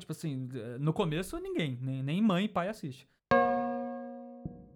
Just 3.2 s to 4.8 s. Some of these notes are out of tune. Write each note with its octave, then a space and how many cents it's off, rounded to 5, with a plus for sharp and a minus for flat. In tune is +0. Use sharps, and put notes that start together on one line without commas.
B3 -45 C#5 -40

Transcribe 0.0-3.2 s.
Tipo assim, no começo ninguém, nem, nem mãe e pai assiste.